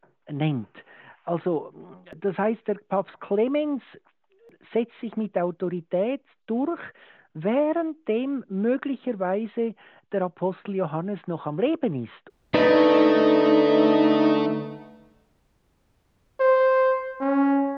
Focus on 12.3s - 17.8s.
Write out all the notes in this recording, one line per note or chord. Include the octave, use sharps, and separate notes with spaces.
D3 A3 D#4 B4 D5
C5
C#4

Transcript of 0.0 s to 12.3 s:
nennt. Also das heißt, der Papst Clemens setzt sich mit Autorität durch, währenddem möglicherweise der Apostel Johannes noch am Leben ist.